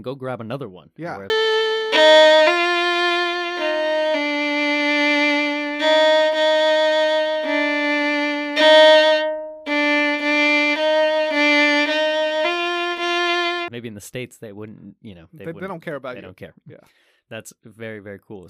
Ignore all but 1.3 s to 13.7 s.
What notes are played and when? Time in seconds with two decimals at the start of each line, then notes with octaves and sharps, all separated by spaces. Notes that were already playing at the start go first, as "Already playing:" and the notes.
Already playing: A4
1.93 D#4
2.48 F4
3.58 D#4
4.14 D4
5.80 D#4
6.35 D#4
7.45 D4
8.56 D#4
9.67 D4
10.23 D4
10.78 D#4
11.33 D4
11.89 D#4
12.44 F4
13.00 F4